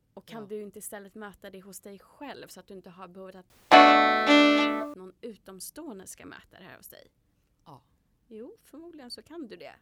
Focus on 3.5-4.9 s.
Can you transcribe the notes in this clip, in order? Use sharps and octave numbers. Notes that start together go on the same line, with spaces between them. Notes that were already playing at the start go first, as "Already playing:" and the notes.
B2 A3 D4 F#4
D4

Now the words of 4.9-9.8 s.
någon utomstående ska möta det här hos dig? Ja. Jo, förmodligen så kan du det.